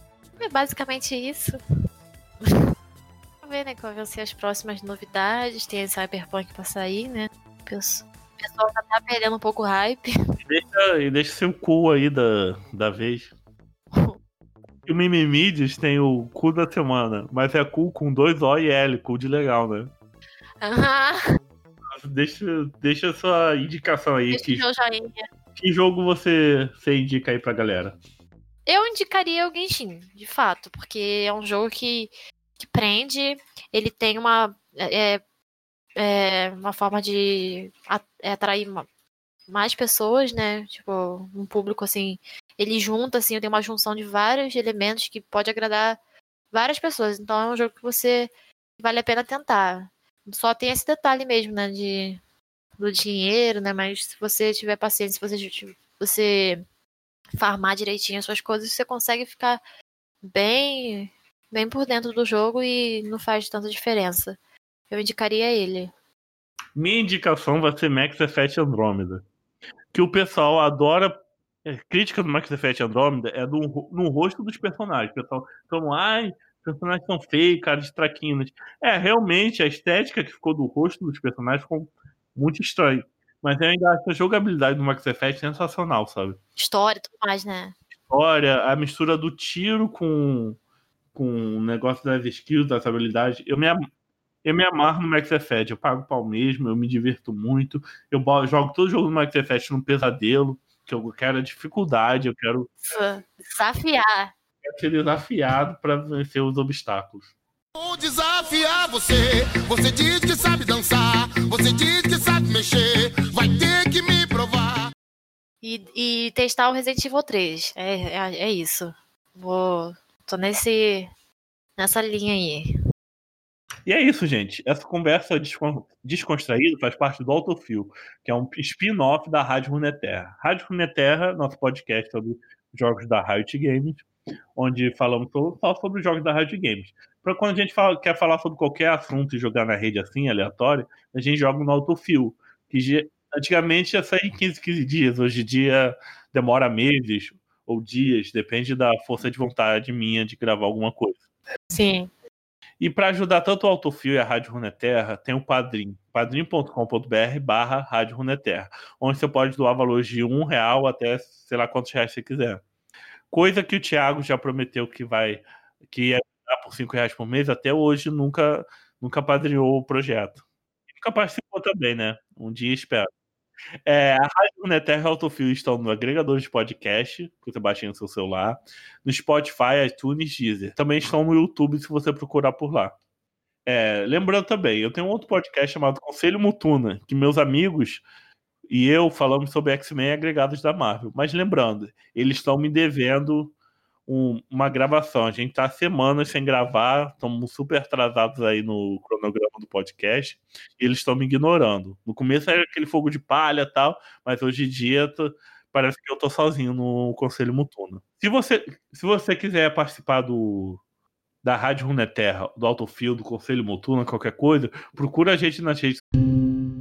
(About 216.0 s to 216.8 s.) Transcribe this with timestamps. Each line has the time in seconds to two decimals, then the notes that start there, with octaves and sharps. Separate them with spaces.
216.14 C3